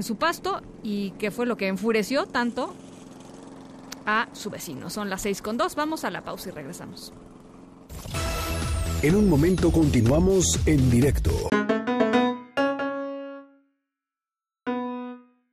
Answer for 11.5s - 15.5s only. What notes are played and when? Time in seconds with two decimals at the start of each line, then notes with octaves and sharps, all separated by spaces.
11.52 G#3
11.69 A3
11.87 B3
12.00 A3
12.13 B3
12.57 C#4
12.79 C#4
14.67 B3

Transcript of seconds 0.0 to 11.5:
su pasto y qué fue lo que enfureció tanto a su vecino. Son las seis con dos. Vamos a la pausa y regresamos. En un momento continuamos en directo